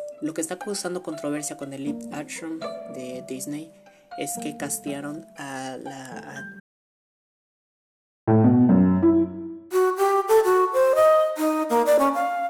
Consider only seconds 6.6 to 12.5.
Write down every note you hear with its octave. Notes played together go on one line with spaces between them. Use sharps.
A2
B2
F#2
E4
F#4
G4
A4
F#4
C5
D#5
D#4
A#3
D5
C#4
F5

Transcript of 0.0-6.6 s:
Lo que está causando controversia con el live action de Disney es que castearon a la